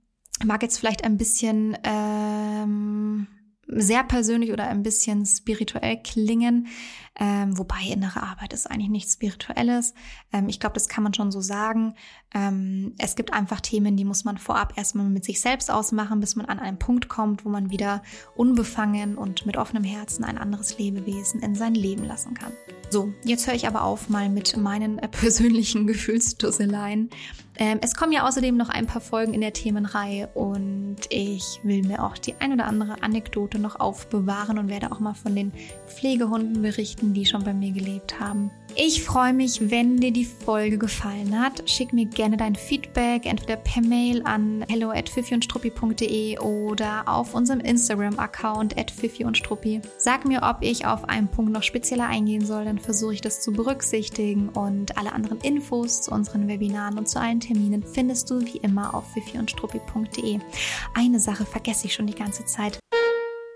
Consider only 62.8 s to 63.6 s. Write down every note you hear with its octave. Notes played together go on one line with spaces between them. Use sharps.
A#4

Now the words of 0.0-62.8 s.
mag jetzt vielleicht ein bisschen ähm, sehr persönlich oder ein bisschen spirituell klingen, ähm, wobei innere Arbeit ist eigentlich nichts Spirituelles. Ähm, ich glaube, das kann man schon so sagen. Ähm, es gibt einfach Themen, die muss man vorab erstmal mit sich selbst ausmachen, bis man an einen Punkt kommt, wo man wieder unbefangen und mit offenem Herzen ein anderes Lebewesen in sein Leben lassen kann. So, jetzt höre ich aber auf mal mit meinen äh, persönlichen Gefühlsdusseleien. Ähm, es kommen ja außerdem noch ein paar Folgen in der Themenreihe und ich will mir auch die ein oder andere Anekdote noch aufbewahren und werde auch mal von den Pflegehunden berichten, die schon bei mir gelebt haben. Ich freue mich, wenn dir die Folge gefallen hat. Schick mir gerne dein Feedback, entweder per Mail an hello at oder auf unserem Instagram-Account at Sag mir, ob ich auf einen Punkt noch spezieller eingehen soll, dann versuche ich das zu berücksichtigen und alle anderen Infos zu unseren Webinaren und zu allen Terminen findest du wie immer auf fifiundstruppi.de. Eine Sache vergesse ich schon die ganze Zeit.